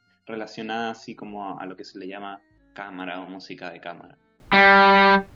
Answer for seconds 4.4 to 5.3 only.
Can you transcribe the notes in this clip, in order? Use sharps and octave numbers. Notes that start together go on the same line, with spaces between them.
G3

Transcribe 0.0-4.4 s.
relacionada así como a lo que se le llama cámara o música de cámara,